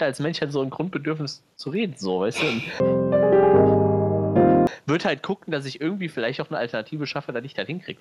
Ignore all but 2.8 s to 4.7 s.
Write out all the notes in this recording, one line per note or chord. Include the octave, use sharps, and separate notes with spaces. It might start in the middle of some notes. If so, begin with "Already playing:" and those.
Already playing: F2 C3 G3 C5
D5
G#4
G4
G#4
G#1 G#2 D#3 G3 A#3
D#2 D#3 G3 C4 F4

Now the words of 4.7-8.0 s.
würde halt gucken, dass ich irgendwie vielleicht auch eine Alternative schaffe, dass ich das hinkriege,